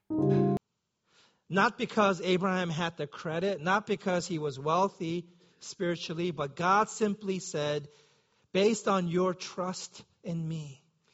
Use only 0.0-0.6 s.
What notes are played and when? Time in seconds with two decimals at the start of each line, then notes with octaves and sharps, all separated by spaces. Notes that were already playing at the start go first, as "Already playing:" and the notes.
0.10 D#4
0.18 C#3 G3 F4
0.34 F4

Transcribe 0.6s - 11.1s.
Not because Abraham had the credit, not because he was wealthy spiritually, but God simply said, based on your trust in me,